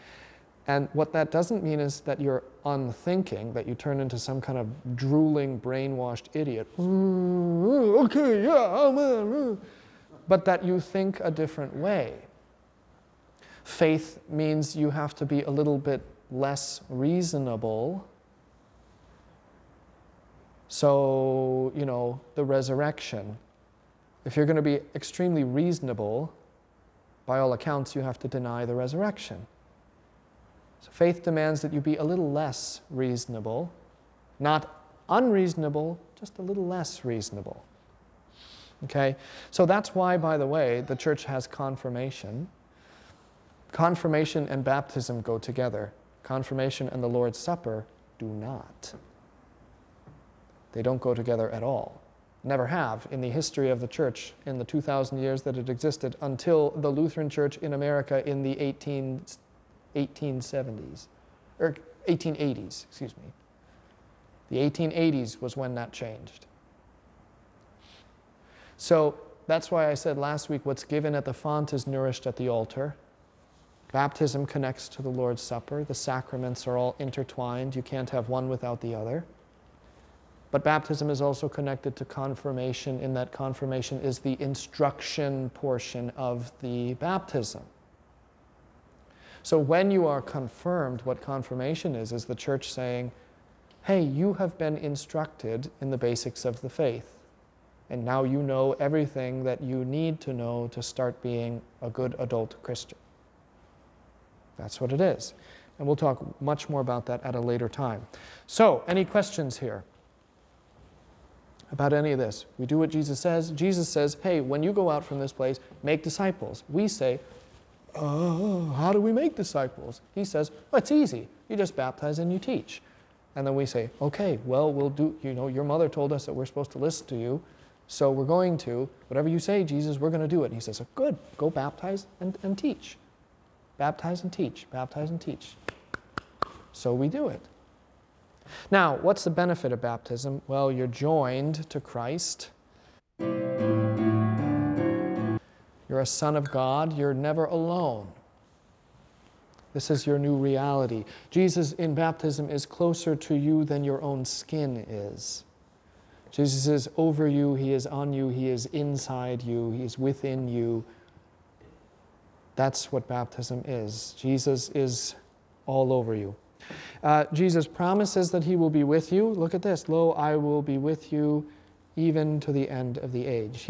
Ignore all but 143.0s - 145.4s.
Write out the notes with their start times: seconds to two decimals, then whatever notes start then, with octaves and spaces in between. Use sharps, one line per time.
143.19 C3 G3 C4 E4
143.58 A2 G3 C4 E4
143.97 A2 F#3 A3 E4
144.38 E2 D3 G3 D4
144.76 F#2 F#3 C4 E4
145.16 A2 E3 A3 E4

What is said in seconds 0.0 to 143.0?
And what that doesn't mean is that you're unthinking, that you turn into some kind of drooling, brainwashed idiot. Okay, yeah, amen. but that you think a different way. Faith means you have to be a little bit less reasonable. So, you know, the resurrection. If you're going to be extremely reasonable, by all accounts, you have to deny the resurrection. So faith demands that you be a little less reasonable, not unreasonable, just a little less reasonable. Okay? So that's why, by the way, the church has confirmation. Confirmation and baptism go together. Confirmation and the Lord's Supper do not. They don't go together at all. Never have in the history of the church in the 2,000 years that it existed until the Lutheran Church in America in the 18, 1870s, or 1880s, excuse me. The 1880s was when that changed. So that's why I said last week what's given at the font is nourished at the altar. Baptism connects to the Lord's Supper. The sacraments are all intertwined. You can't have one without the other. But baptism is also connected to confirmation, in that confirmation is the instruction portion of the baptism. So when you are confirmed, what confirmation is, is the church saying, hey, you have been instructed in the basics of the faith. And now you know everything that you need to know to start being a good adult Christian. That's what it is. And we'll talk much more about that at a later time. So, any questions here? about any of this. We do what Jesus says. Jesus says, hey, when you go out from this place, make disciples. We say, oh, how do we make disciples? He says, well, it's easy. You just baptize and you teach. And then we say, okay, well, we'll do, you know, your mother told us that we're supposed to listen to you. So we're going to, whatever you say, Jesus, we're going to do it. And he says, good, go baptize and, and teach. Baptize and teach, baptize and teach. So we do it. Now, what's the benefit of baptism? Well, you're joined to Christ.